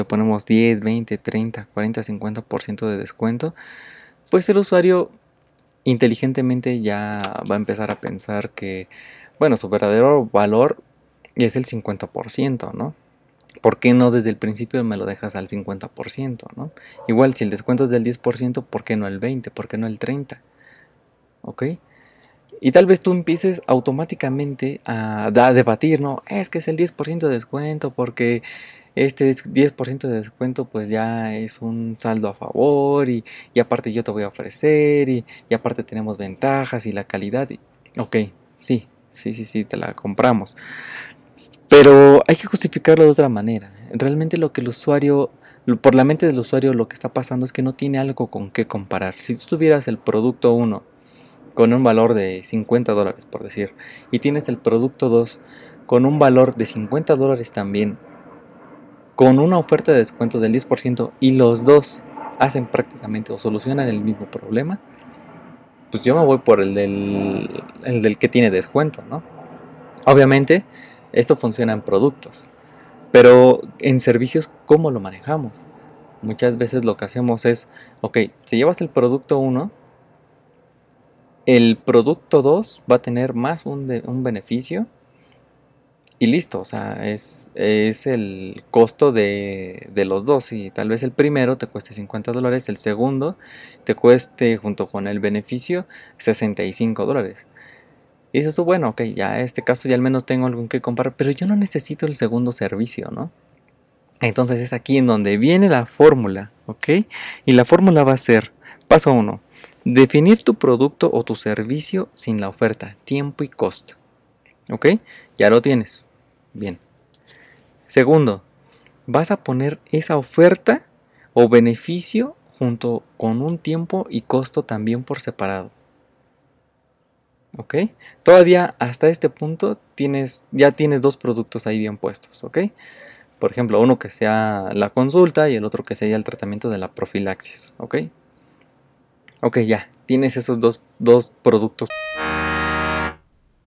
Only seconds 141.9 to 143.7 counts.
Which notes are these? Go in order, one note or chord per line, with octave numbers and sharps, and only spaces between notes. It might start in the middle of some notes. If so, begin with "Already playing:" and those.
Already playing: D#5
D#2 D#3 F#3 A#3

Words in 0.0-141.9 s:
ponemos 10, 20, 30, 40, 50% de descuento, pues el usuario inteligentemente ya va a empezar a pensar que, bueno, su verdadero valor es el 50%, ¿no? ¿Por qué no desde el principio me lo dejas al 50%? ¿no? Igual si el descuento es del 10%, ¿por qué no el 20%? ¿Por qué no el 30%? ¿Ok? Y tal vez tú empieces automáticamente a, debatir, ¿no? Es que es el 10% de descuento porque este 10% de descuento pues ya es un saldo a favor y, aparte yo te voy a ofrecer y, y, aparte tenemos ventajas y la calidad. Y, ok, sí, sí, sí, sí, te la compramos. Pero hay que justificarlo de otra manera. Realmente lo que el usuario, por la mente del usuario lo que está pasando es que no tiene algo con qué comparar. Si tú tuvieras el producto 1 con un valor de 50 dólares, por decir, y tienes el producto 2 con un valor de 50 dólares también, con una oferta de descuento del 10% y los dos hacen prácticamente o solucionan el mismo problema, pues yo me voy por el del, el del que tiene descuento, ¿no? Obviamente, esto funciona en productos, pero en servicios, ¿cómo lo manejamos? Muchas veces lo que hacemos es, ok, si llevas el producto 1, el producto 2 va a tener más un, un beneficio y listo, o sea, es, es el costo de, de, los dos. Y tal vez el primero te cueste 50 dólares, el segundo te cueste junto con el beneficio 65 dólares. Y dices tú, bueno, ok, ya en este caso ya al menos tengo algo que comprar, pero yo no necesito el segundo servicio, ¿no? Entonces es aquí en donde viene la fórmula, ¿ok? Y la fórmula va a ser, paso 1, definir tu producto o tu servicio sin la oferta, tiempo y costo. ¿Ok? Ya lo tienes. Bien. Segundo, vas a poner esa oferta o beneficio junto con un tiempo y costo también por separado. ¿Ok? Todavía hasta este punto tienes, ya tienes dos productos ahí bien puestos, ¿ok? Por ejemplo, uno que sea la consulta y el otro que sea el tratamiento de la profilaxis, ¿ok? Ok, ya, tienes esos dos, dos productos